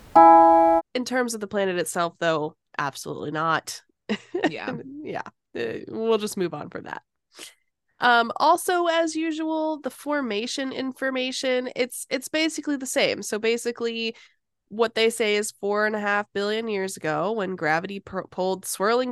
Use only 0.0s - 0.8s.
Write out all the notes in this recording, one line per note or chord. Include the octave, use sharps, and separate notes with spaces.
E4 G#5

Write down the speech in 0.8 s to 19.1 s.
In terms of the planet itself, though, absolutely not. Yeah. yeah. Uh, We'll just move on from that. Um, also, as usual, the formation information, it's it's basically the same. So basically what they say is four and a half billion years ago when gravity pulled swirling